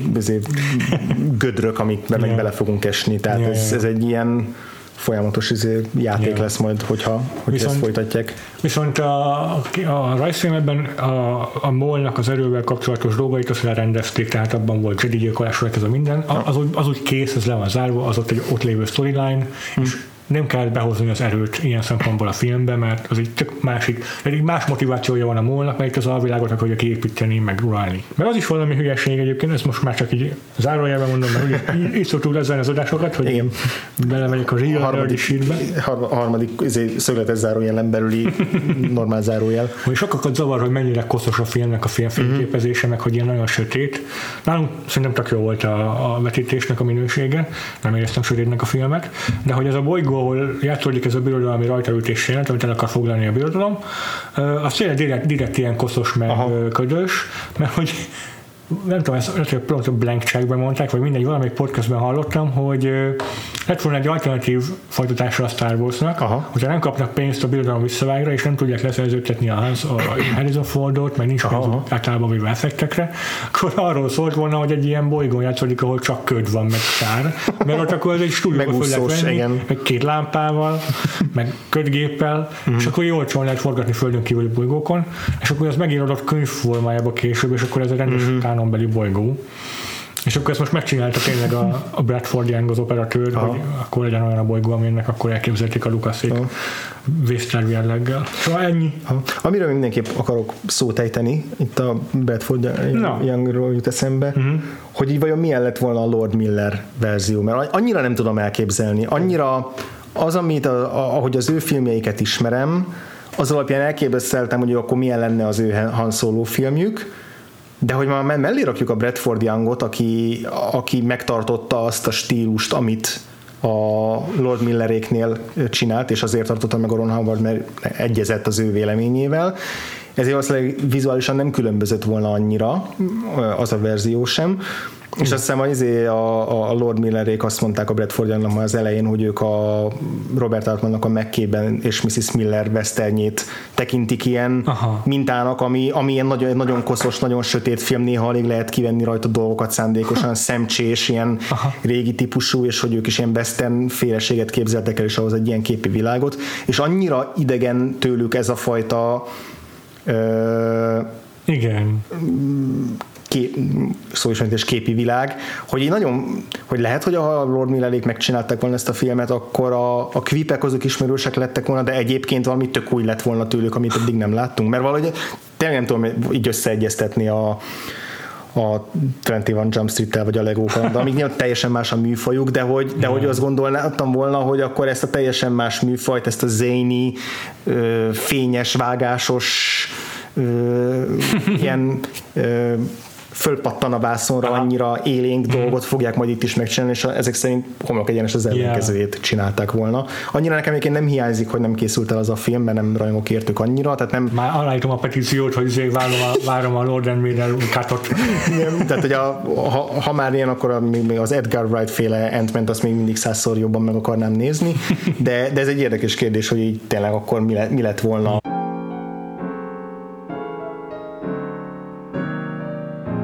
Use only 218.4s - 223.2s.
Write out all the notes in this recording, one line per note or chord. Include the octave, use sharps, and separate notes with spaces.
C#3 F3 A#3 C#4 G5
F#5
C#3 F#3 A3 C4
C#3 E3 A3 C#4 F5
E5
D#5
D3 F#3 A3 C4
C3 D#3 F#3 A#3 C#5
D5
A#2 F3 G#3 C4 D#5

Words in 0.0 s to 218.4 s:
izé, gödrök, amikbe meg Ja. bele fogunk esni. Tehát Ja, ez, ez egy ilyen folyamatos izé, játék Ja. lesz majd, hogyha, hogy ezt Viszont- folytatják. Viszont a, a rajzfilmekben a, a molnak az erővel kapcsolatos dolgait azt lerendezték, tehát abban volt Jedi gyilkolások, ez a minden. A- Az, úgy- az úgy kész, ez le van zárva, az ott egy ott lévő storyline, és nem kell behozni az erőt ilyen szempontból a filmbe, mert az egy tök másik, egy más motivációja van a molnak, mert az alvilágot akarja kiépíteni, meg uralni. Mert az is valami hülyeség egyébként, ezt most már csak így zárójelben mondom, mert ugye így, így szoktuk lezárni az adásokat, hogy Igen. belemegyek a real harmadik, shitbe. har- harmadik izé, szögletes zárójelen belüli normál zárójel. hogy sokakat zavar, hogy mennyire koszos a filmnek a film fényképezése, meg hogy ilyen nagyon sötét. Nálunk szerintem tök jó volt a, a vetítésnek a minősége, nem éreztem sötétnek a filmet, de hogy ez a bolygó, ahol játszódik ez a birodalmi rajtaütés jelent, amit el akar foglalni a birodalom, az tényleg direkt, direkt ilyen koszos, meg Aha. ködös, mert hogy nem tudom, ezt lehet, hogy pont a blank checkben mondták, vagy mindegy, valamelyik podcastben hallottam, hogy lett volna egy alternatív folytatása a Star Wars-nak, Aha. hogyha nem kapnak pénzt a birodalom visszavágra, és nem tudják leszerződtetni a, Hans, a Harrison Fordot, meg nincs pénz általában véve effektekre, akkor arról szólt volna, hogy egy ilyen bolygón játszódik, ahol csak köd van, meg sár, mert ott akkor ez egy stúdióba föl lehet venni, igen. meg két lámpával, meg ködgéppel, és akkor jól lehet forgatni földön kívüli bolygókon, és akkor ez megírodott könyv formájába később, és akkor ez egy rendes kánonbeli bolygó. És akkor ezt most megcsinálta tényleg a, a Bradford Young az operatőr, Aha. hogy akkor legyen olyan a bolygó, aminek akkor elképzelték a Lukasszék Aha. vészterv jelleggel. Szóval ennyi. Ha. Amiről mindenképp akarok szót ejteni, itt a Bradford Na. Youngról jut eszembe, uh-huh. hogy így vajon milyen lett volna a Lord Miller verzió, mert annyira nem tudom elképzelni, annyira az, amit a, a, ahogy az ő filmjeiket ismerem, az alapján elképzeltem, hogy akkor milyen lenne az ő Han Solo filmjük, de hogy már mellé rakjuk a Bradford Youngot, aki, aki megtartotta azt a stílust, amit a Lord Milleréknél csinált, és azért tartotta meg a Ron Howard, mert egyezett az ő véleményével. Ezért valószínűleg vizuálisan nem különbözött volna annyira az a verzió sem. És azt hiszem, izé a, a Lord Millerék azt mondták a Bradford Youngnak már az elején, hogy ők a Robert Altmannak a McKay-ben és Mrs. Miller westernjét tekintik ilyen Aha. mintának, ami, ami ilyen nagyon, nagyon koszos, nagyon sötét film, néha alig lehet kivenni rajta dolgokat szándékosan, szemcsés, ilyen Aha. régi típusú, és hogy ők is ilyen western féleséget képzeltek el, és ahhoz egy ilyen képi világot, és annyira idegen tőlük ez a fajta ö, Igen. kép, szó is és képi világ, hogy így nagyon, hogy lehet, hogy a Lord Millerék megcsinálták volna ezt a filmet, akkor a, a kvipek azok ismerősek lettek volna, de egyébként valami tök új lett volna tőlük, amit eddig nem láttunk, mert valahogy tényleg nem tudom így összeegyeztetni a a 21 Jump Street-tel vagy a Lego de amíg nyilván teljesen más a műfajuk, de hogy, de hogy azt gondoltam volna, hogy akkor ezt a teljesen más műfajt, ezt a zéni, fényes, vágásos, ilyen fölpattan a vászonra, annyira élénk dolgot fogják majd itt is megcsinálni, és ezek szerint homlok egyenes az ellenkezőjét csinálták volna. Annyira nekem egyébként nem hiányzik, hogy nem készült el az a film, mert nem rajongok értük annyira, tehát nem, Már aláítom a petíciót, hogy azért várom a, várom a Lord and Vader katot. Igen, tehát, hogy a, ha, ha, már ilyen, akkor a, még az Edgar Wright féle ant azt még mindig százszor jobban meg akarnám nézni, de, de ez egy érdekes kérdés, hogy így tényleg akkor mi, le, mi lett volna